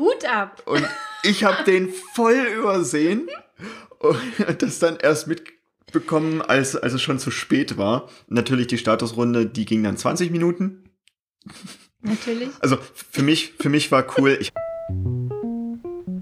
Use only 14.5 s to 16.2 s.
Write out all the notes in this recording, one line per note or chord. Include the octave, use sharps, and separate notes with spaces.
E5
F#2
B2
G#4
A#3
F4
F#3